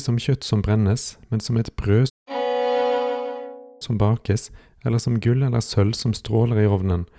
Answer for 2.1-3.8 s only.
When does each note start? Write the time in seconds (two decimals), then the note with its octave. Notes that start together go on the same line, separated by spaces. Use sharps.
2.28 B3 C#4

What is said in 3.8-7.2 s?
som bakes, eller som gull eller sølv som stråler i ovnen